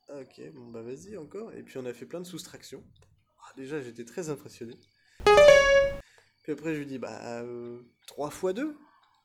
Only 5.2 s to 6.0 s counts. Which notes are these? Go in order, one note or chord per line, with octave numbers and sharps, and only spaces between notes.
G#4
D5
C#5